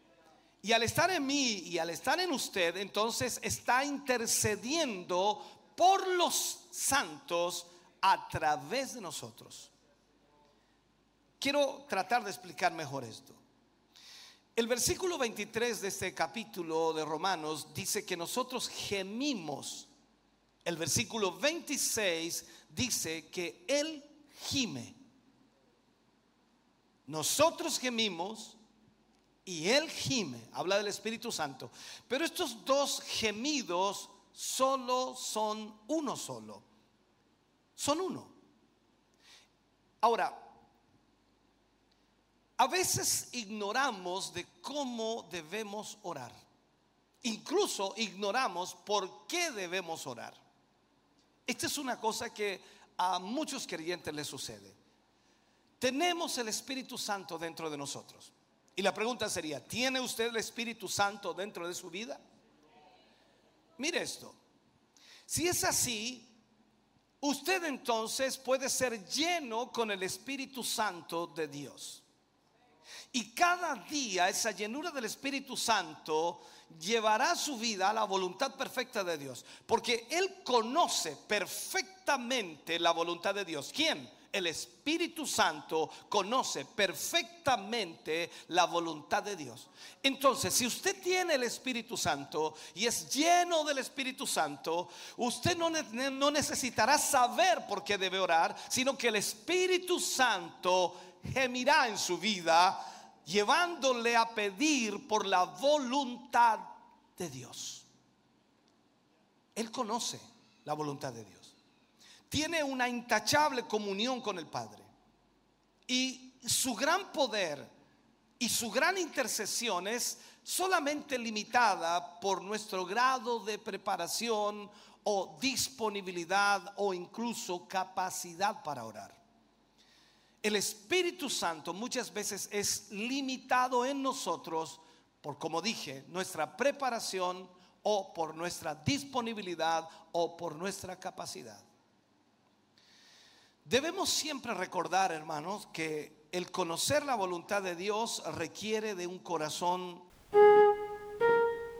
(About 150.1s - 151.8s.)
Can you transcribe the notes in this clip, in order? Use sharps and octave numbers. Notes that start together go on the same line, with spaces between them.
G#4
A#4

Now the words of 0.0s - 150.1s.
Y al estar en mí y al estar en usted, entonces está intercediendo por los santos a través de nosotros. Quiero tratar de explicar mejor esto. El versículo 23 de este capítulo de Romanos dice que nosotros gemimos. El versículo 26 dice que Él gime. Nosotros gemimos y Él gime, habla del Espíritu Santo. Pero estos dos gemidos solo son uno solo. Son uno. Ahora, a veces ignoramos de cómo debemos orar. Incluso ignoramos por qué debemos orar. Esta es una cosa que a muchos creyentes les sucede. Tenemos el Espíritu Santo dentro de nosotros. Y la pregunta sería, ¿tiene usted el Espíritu Santo dentro de su vida? Mire esto. Si es así, usted entonces puede ser lleno con el Espíritu Santo de Dios. Y cada día esa llenura del Espíritu Santo llevará su vida a la voluntad perfecta de Dios. Porque Él conoce perfectamente la voluntad de Dios. ¿Quién? El Espíritu Santo conoce perfectamente la voluntad de Dios. Entonces, si usted tiene el Espíritu Santo y es lleno del Espíritu Santo, usted no, necesitará saber por qué debe orar, sino que el Espíritu Santo gemirá en su vida llevándole a pedir por la voluntad de Dios. Él conoce la voluntad de Dios. Tiene una intachable comunión con el Padre. Y su gran poder y su gran intercesión es solamente limitada por nuestro grado de preparación o disponibilidad o incluso capacidad para orar. El Espíritu Santo muchas veces es limitado en nosotros por, como dije, nuestra preparación o por nuestra disponibilidad o por nuestra capacidad. Debemos siempre recordar, hermanos, que el conocer la voluntad de Dios requiere de un corazón